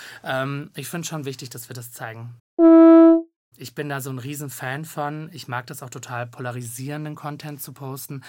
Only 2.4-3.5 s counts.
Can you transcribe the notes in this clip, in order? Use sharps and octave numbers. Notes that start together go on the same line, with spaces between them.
E4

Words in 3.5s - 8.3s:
Ich bin da so ein riesen Fan von. Ich mag das auch total polarisierenden Content zu posten.